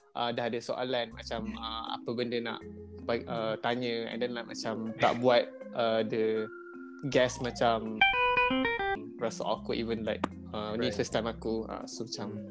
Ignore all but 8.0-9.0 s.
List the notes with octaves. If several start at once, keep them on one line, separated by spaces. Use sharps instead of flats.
G5
B4
B4
C4
A#4
G4